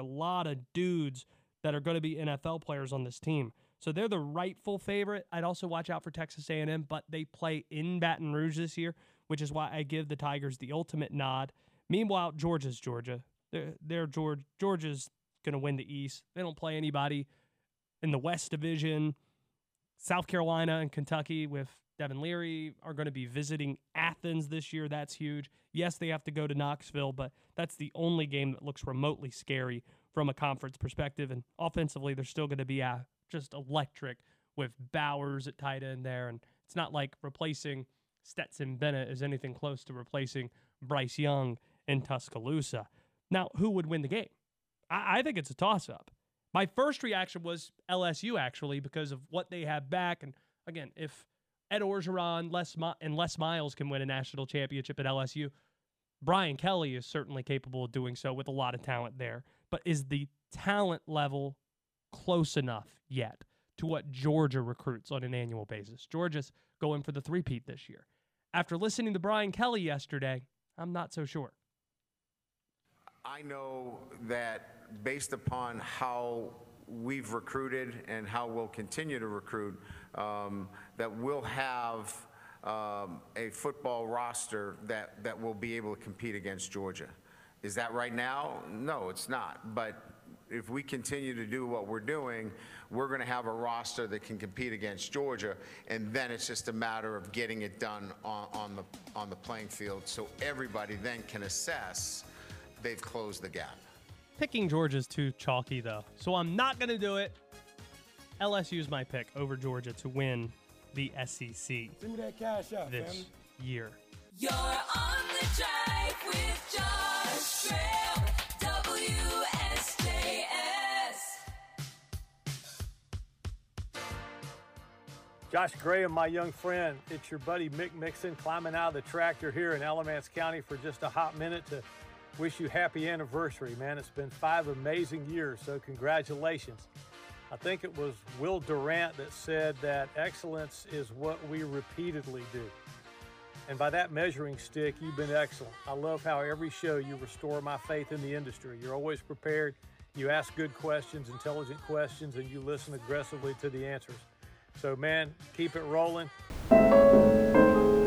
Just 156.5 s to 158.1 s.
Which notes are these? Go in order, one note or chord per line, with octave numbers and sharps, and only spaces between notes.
G#2 D#3 A3 C4 E5
C#5
G#2 D#3 A3 C4
G#2 D#3 A3 C4 C5
G#4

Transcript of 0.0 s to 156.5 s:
A lot of dudes that are going to be NFL players on this team. So they're the rightful favorite. I'd also watch out for Texas A&M, but they play in Baton Rouge this year, which is why I give the Tigers the ultimate nod. Meanwhile, Georgia's Georgia. They're, they're George. Georgia's going to win the East. They don't play anybody in the West Division. South Carolina and Kentucky with Devin Leary are going to be visiting Athens this year. That's huge. Yes, they have to go to Knoxville, but that's the only game that looks remotely scary from a conference perspective. And offensively, they're still going to be just electric with Bowers at tight end there. And it's not like replacing Stetson Bennett is anything close to replacing Bryce Young in Tuscaloosa. Now, who would win the game? I, I think it's a toss up. My first reaction was LSU, actually, because of what they have back. And again, if Ed Orgeron Les and Les Miles can win a national championship at LSU, Brian Kelly is certainly capable of doing so with a lot of talent there. But is the talent level close enough yet to what Georgia recruits on an annual basis? Georgia's going for the three-peat this year. After listening to Brian Kelly yesterday, I'm not so sure. I know that based upon how we've recruited and how we'll continue to recruit, um, that we'll have um, a football roster that, that will be able to compete against Georgia. Is that right now? No, it's not. But if we continue to do what we're doing, we're going to have a roster that can compete against Georgia, and then it's just a matter of getting it done on, on the on the playing field, so everybody then can assess they've closed the gap. Picking Georgia's too chalky though, so I'm not going to do it. LSU's my pick over Georgia to win the SEC. Send me that cash out, this family. year. You're on the drive with Josh Graham, Josh Graham, my young friend, it's your buddy Mick Mixon climbing out of the tractor here in Alamance County for just a hot minute to wish you happy anniversary, man. It's been five amazing years, so congratulations. I think it was Will Durant that said that excellence is what we repeatedly do. And by that measuring stick, you've been excellent. I love how every show you restore my faith in the industry. You're always prepared. You ask good questions, intelligent questions, and you listen aggressively to the answers. So, man, keep it rolling.